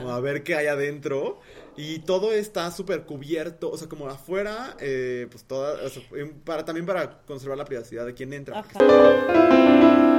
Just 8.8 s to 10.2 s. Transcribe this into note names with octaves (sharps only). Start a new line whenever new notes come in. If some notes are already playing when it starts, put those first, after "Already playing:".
Already playing: C4 D4 G#4 B4 C5
D5
D5
C5
F4
E4
C4
D4
E4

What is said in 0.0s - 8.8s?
como a ver qué hay adentro, y todo está súper cubierto, o sea, como afuera, eh, pues toda, o sea, para, también para conservar la privacidad de quien entra, porque Ajá.